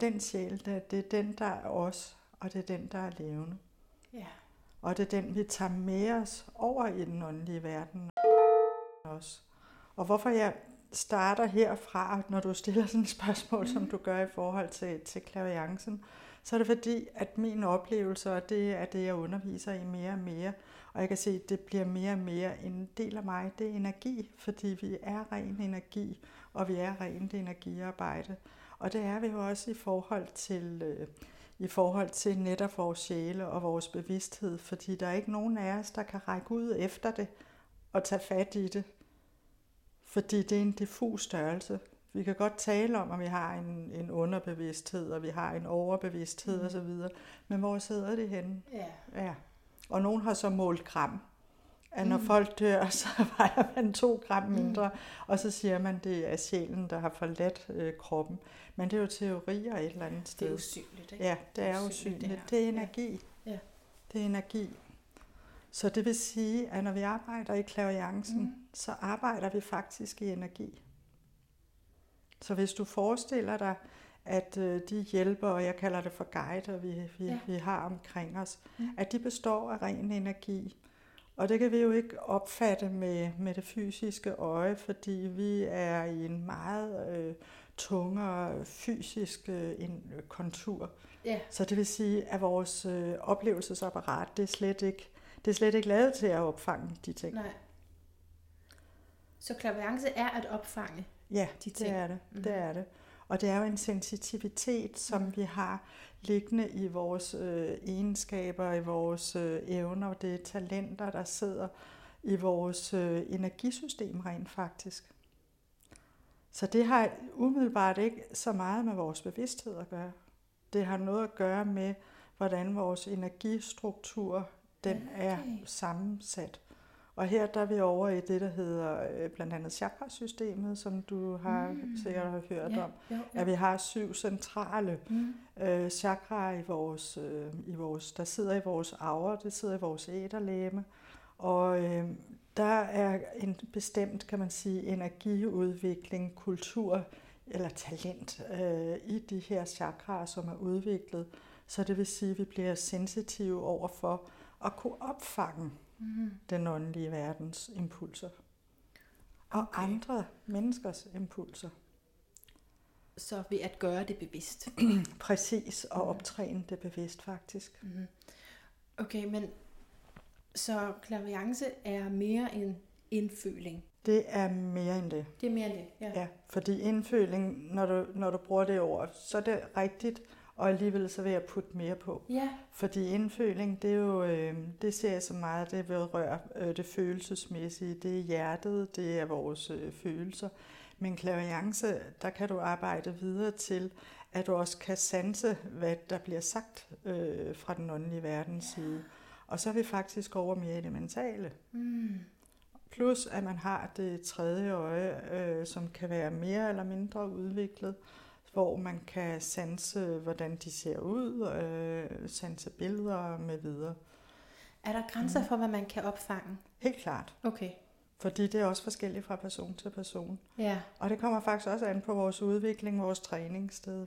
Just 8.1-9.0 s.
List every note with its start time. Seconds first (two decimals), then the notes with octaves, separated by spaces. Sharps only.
8.17 F5
8.24 A4
8.31 A#4
8.38 A5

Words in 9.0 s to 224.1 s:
også. Og hvorfor jeg starter herfra, når du stiller sådan et spørgsmål, som du gør i forhold til, til klaviancen, så er det fordi, at min oplevelse, og det er det, jeg underviser i mere og mere, og jeg kan se, at det bliver mere og mere en del af mig, det er energi, fordi vi er ren energi, og vi er rent energiarbejde. Og det er vi jo også i forhold til, øh, i forhold til netop vores sjæle og vores bevidsthed, fordi der er ikke nogen af os, der kan række ud efter det og tage fat i det fordi det er en diffus størrelse. Vi kan godt tale om, at vi har en, en underbevidsthed, og vi har en overbevidsthed mm. osv., men hvor sidder det henne? Ja. ja. Og nogen har så målt gram. At når mm. folk dør, så vejer man to gram mm. mindre, mm. og så siger man, at det er sjælen, der har forladt øh, kroppen. Men det er jo teorier et eller andet sted. Det er usynligt, ikke? Ja, det er usynligt. Det, det er energi. Ja. Det er energi. Så det vil sige, at når vi arbejder i klaviancen, mm. så arbejder vi faktisk i energi. Så hvis du forestiller dig, at øh, de hjælper, og jeg kalder det for guider, vi, vi, ja. vi har omkring os, mm. at de består af ren energi. Og det kan vi jo ikke opfatte med, med det fysiske øje, fordi vi er i en meget øh, tungere fysisk øh, en kontur. Ja. Så det vil sige, at vores øh, oplevelsesapparat, det er, slet ikke, det er slet ikke lavet til at opfange de ting. Nej. Så klaverance er at opfange Ja, de det ting. er det. Mhm. det er det. Og det er jo en sensitivitet, som vi har liggende i vores øh, egenskaber, i vores øh, evner, det er talenter, der sidder i vores øh, energisystem rent faktisk. Så det har umiddelbart ikke så meget med vores bevidsthed at gøre. Det har noget at gøre med, hvordan vores energistruktur den er Okay. sammensat. Og her der er vi over i det, der hedder øh, blandt andet chakrasystemet, som du har mm. sikkert har hørt ja. om. Jo, jo. At vi har syv centrale Mm. øh, chakraer i vores, øh, i vores, der sidder i vores aura, det sidder i vores æderlæme. Og øh, der er en bestemt, kan man sige, energiudvikling, kultur eller talent øh, i de her chakraer, som er udviklet. Så det vil sige, at vi bliver sensitive over for at kunne opfange Mm. den åndelige verdens impulser. Og Okay. andre menneskers impulser. Så ved at gøre det bevidst. Præcis, og optræne det bevidst faktisk. Mm. Okay, men så klaverance er mere en indføling. Det er mere end det. Det er mere end det, ja. Ja, fordi indføling, når du, når du bruger det ord, så er det rigtigt, og alligevel så vil jeg putte mere på. Ja, Fordi indføling, det er jo, øh, det ser jeg så meget, det vedrører øh, det følelsesmæssige, det er hjertet, det er vores øh, følelser. Men klaviance, der kan du arbejde videre til, at du også kan sanse, hvad der bliver sagt øh, fra den åndelige verdens side. Og så er vi faktisk over mere i det mentale. mm. Plus at man har det tredje øje, øh, som kan være mere eller mindre udviklet, hvor man kan sanse, hvordan de ser ud, øh, sanse billeder med videre. er der grænser for, hvad man kan opfange? Helt klart, Okay, fordi det er også forskelligt fra person til person. ja. Og det kommer faktisk også an på vores udvikling, vores træningssted.